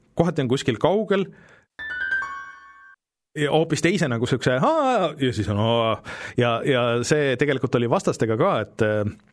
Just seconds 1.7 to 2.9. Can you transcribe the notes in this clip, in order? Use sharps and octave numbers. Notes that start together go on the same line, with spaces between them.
A6
F#6
G6
G6
C#6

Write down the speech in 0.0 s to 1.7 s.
kohati on kuskil kaugel,